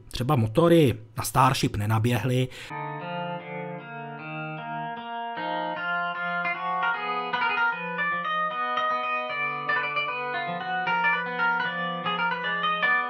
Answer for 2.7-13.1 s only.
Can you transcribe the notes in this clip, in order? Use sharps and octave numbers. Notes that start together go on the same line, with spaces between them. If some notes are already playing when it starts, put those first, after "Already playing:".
Already playing: D3 A#3 D#4
F3
D3
A#3
D#3
A#3
A#3
F3 D#4
F3 F4
F3 F4
F4
F3 F#4
A#4
B3 G#4
B3 B4
A#4
G#4
A#4
F3 B4
D5
F3
D#5
B3 D#5
D#5
B3
D#5
D3 D5
D3 D5
B4
D5
D5
B3 B4
F4
F3
F#4
F3 A#4
D5
B4
B3
A#4
B4
F3 D5
F3 G#4
A#4
B4
G#3 D5
D#5
B3 D5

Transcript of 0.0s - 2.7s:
třeba motory na Starship nenaběhly,